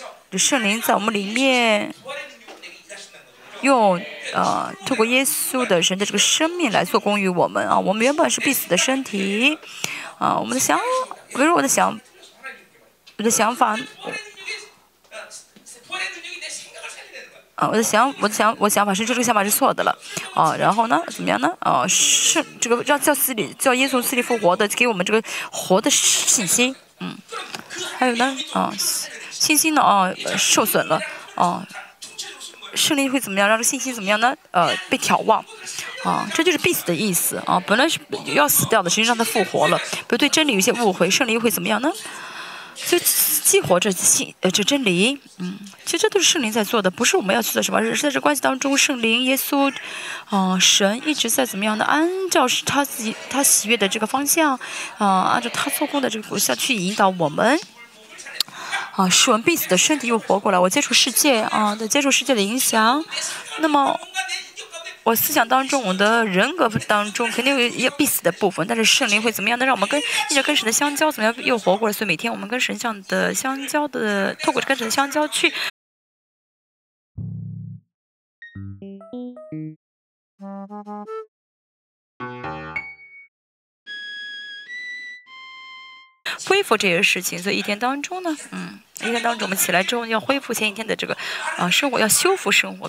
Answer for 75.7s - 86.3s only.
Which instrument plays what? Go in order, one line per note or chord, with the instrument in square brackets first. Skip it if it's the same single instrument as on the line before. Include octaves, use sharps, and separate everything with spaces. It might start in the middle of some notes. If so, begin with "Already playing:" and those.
[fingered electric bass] A2 D3 F3 A#3
[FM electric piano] A#6
G2
G3
E5
B3
D#5
D#3
[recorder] G3
G#3
G#3
A4
[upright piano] B2
D#2
C#7
[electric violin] G#6
B6
C6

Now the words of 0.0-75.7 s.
这圣灵在我们里面，用呃，透过耶稣的神的这个生命来做工于我们啊。我们原本是必死的身体，啊，我们的想，比如我的想。我的想法，啊，我的想，我的想，我想法是这个想法是错的了，啊，然后呢，怎么样呢？啊，是这个让叫死里叫耶稣死里复活的，给我们这个活的信心，嗯，还有呢，啊，信心呢，啊，受损了，啊，胜利会怎么样？让这信心怎么样呢？呃，被眺望，啊，这就是必死的意思，啊，本来是要死掉的，实际上他复活了，比如对真理有些误会，胜利会怎么样呢？就激活这信呃这真理，嗯，其实这都是圣灵在做的，不是我们要去做什么，是在这关系当中，圣灵、耶稣，啊，神一直在怎么样的按照是他自己他喜悦的这个方向，啊，按照他做工的这个方向去引导我们，啊，是我们必死的身体又活过来，我接触世界啊，的接触世界的影响，那么。我思想当中，我的人格当中肯定有要必死的部分，但是圣灵会怎么样能？让我们跟一直跟神的相交，怎么样又活过来？所以每天我们跟神像的相交的，透过跟神的相交去